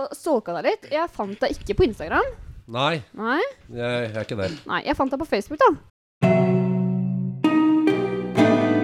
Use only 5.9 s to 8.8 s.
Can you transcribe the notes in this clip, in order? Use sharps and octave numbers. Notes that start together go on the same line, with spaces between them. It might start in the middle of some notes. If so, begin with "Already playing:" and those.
C3 F#3 E5
D#4
B1 G4
A2 G3 A3 B3 D4 D#4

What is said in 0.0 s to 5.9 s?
stalke deg litt. Jeg fant deg ikke på Instagram. Nei, Nei, jeg, jeg er ikke der. Nei jeg fant deg på Facebook, da.